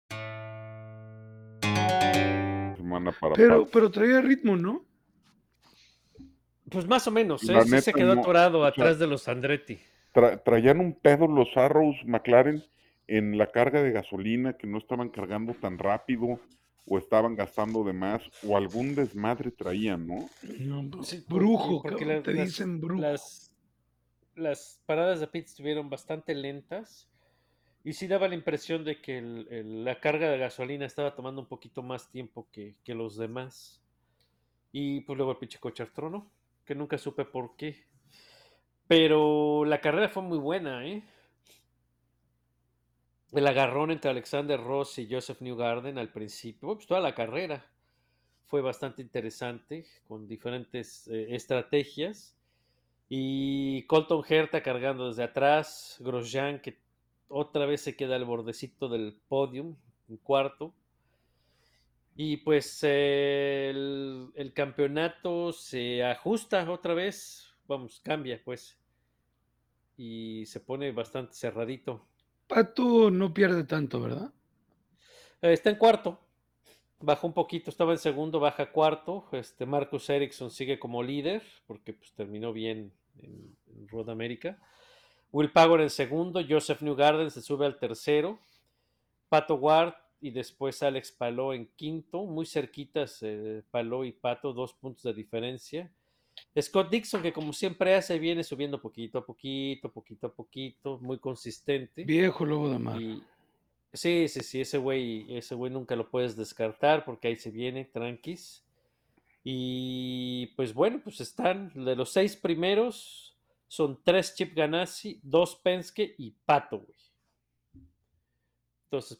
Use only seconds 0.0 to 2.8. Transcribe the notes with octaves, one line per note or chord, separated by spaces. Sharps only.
A2 A3
G#2 G#3
F#3
F#3
G2 G3
G2 G3